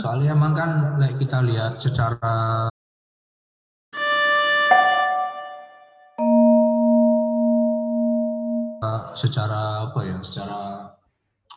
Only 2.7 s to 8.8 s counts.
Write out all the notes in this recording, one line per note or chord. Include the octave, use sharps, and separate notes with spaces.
D5
F#5
A#3 D#5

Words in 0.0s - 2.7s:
Soalnya emang kan like kita lihat secara